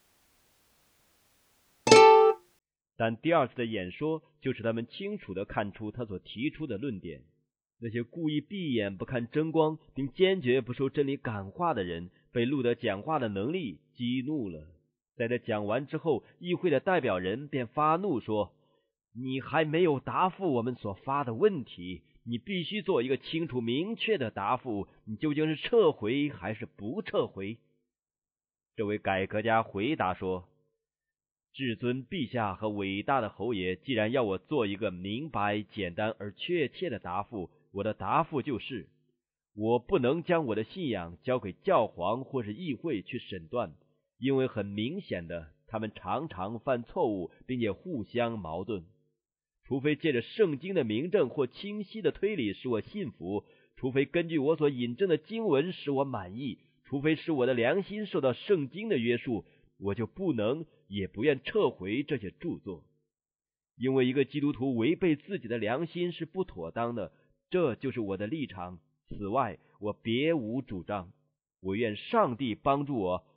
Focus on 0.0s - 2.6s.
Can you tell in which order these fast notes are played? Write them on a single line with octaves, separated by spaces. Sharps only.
A5 A4 G4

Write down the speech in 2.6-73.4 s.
但第二次的演说就使他们清楚的看出他所提出的论点。那些故意闭眼不看真光，并坚决不受真理感化的人，被路德讲话的能力激怒了。在他讲完之后，议会的代表人便发怒说：“你还没有答复我们所发的问题，你必须做一个清楚明确的答复。你究竟是撤回还是不撤回？”这位改革家回答说：“至尊陛下和伟大的侯爷，既然要我做一个明白、简单而确切的答复，我的答复就是：我不能将我的信仰交给教皇或是议会去审断，因为很明显的，他们常常犯错误，并且互相矛盾。除非借着圣经的明证或清晰的推理使我信服，除非根据我所引证的经文使我满意。”除非是我的良心受到圣经的约束，我就不能也不愿撤回这些著作，因为一个基督徒违背自己的良心是不妥当的。这就是我的立场。此外，我别无主张。我愿上帝帮助我。